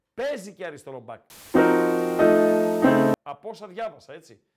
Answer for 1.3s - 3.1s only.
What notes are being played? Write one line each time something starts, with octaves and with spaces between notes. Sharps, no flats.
F3 C4 D#4 F#4 A#4
F3 A3 D#4 A4 D#5
C#3 A3 C4 D#4